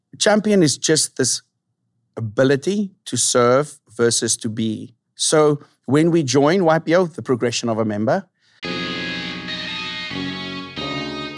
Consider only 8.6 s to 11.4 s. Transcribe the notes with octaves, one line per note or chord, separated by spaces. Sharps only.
B1 F2 F#3 G#4
G3 D#5
D#5 A5
F#1 F#2 C#4
D2 C#3 D#4